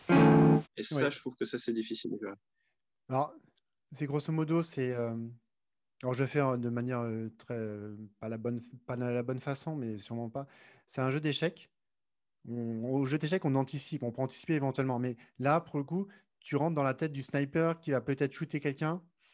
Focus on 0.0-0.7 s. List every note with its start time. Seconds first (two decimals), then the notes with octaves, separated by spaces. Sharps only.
0.09 F3
0.12 C#4
0.14 D#3
0.17 A3